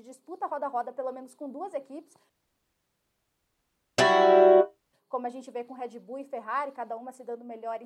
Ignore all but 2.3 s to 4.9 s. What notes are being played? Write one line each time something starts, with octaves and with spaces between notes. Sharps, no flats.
F#3 G3 E4 F#4